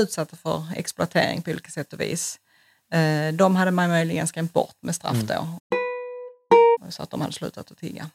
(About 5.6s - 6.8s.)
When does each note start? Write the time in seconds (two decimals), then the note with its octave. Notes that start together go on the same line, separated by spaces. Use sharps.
5.72 B4
6.51 A#4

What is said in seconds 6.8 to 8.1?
så att de hade slutat att tigga.